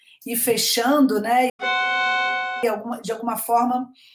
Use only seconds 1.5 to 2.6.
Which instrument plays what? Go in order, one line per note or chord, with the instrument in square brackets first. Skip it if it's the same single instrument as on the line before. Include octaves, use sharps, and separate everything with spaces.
[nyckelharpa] C5 F#5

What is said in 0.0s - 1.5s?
ir fechando, né?